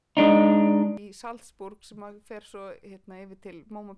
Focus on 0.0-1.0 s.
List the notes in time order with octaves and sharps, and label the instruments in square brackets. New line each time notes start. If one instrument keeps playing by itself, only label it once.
[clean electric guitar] G#3 D4 D#4